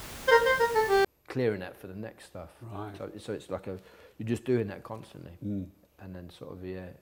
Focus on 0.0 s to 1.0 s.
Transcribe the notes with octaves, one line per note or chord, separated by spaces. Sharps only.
C5
A#4
C5
A#4
A4
G4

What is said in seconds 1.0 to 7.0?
clearing that for the next stuff. Right. So, so it's like a you're just doing that constantly, Mm. and then sort of yeah.